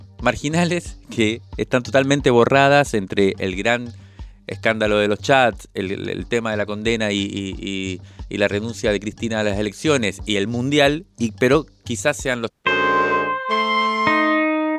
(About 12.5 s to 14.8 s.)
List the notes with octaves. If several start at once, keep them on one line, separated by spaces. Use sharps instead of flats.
F#2 D3 G#3 C5
A3 C6
D#4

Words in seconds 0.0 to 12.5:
marginales, que están totalmente borradas entre el gran escándalo de los chats, el, tema de la condena y, la renuncia de Cristina a las elecciones y el mundial, y, pero quizás sean los